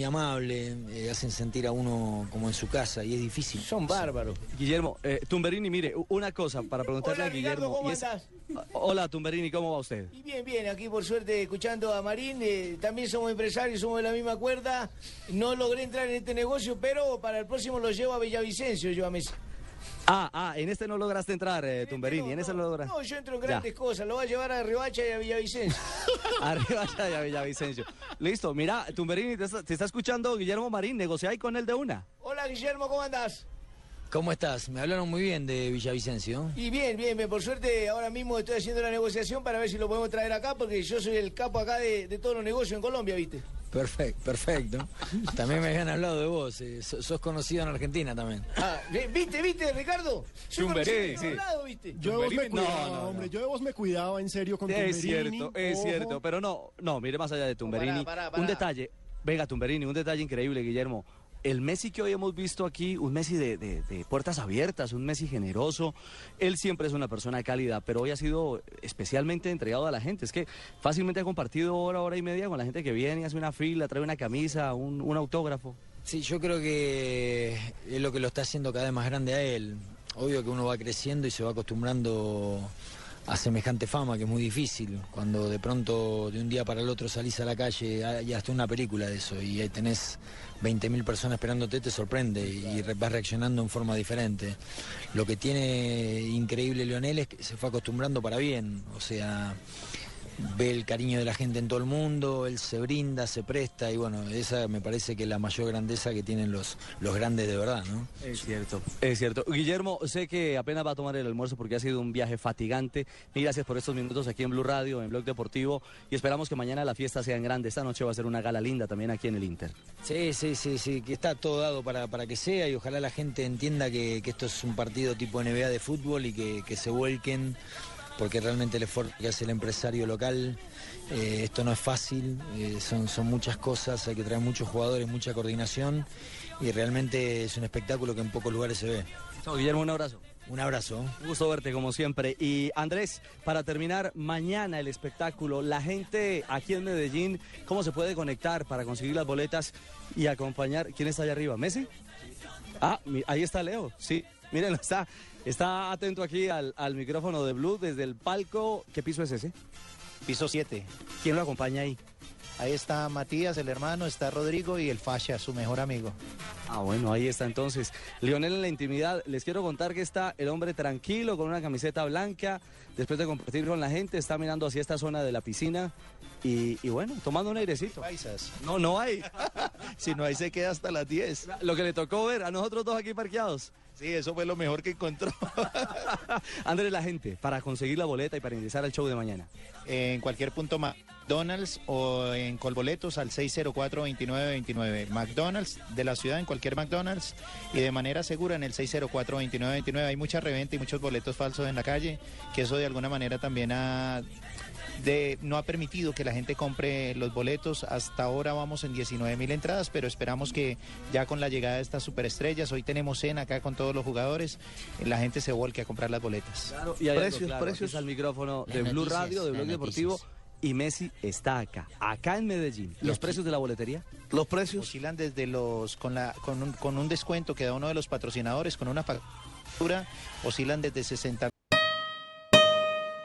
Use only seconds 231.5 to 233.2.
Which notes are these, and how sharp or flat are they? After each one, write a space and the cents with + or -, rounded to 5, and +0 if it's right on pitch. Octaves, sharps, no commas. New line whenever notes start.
D#5 +25
D#5 +0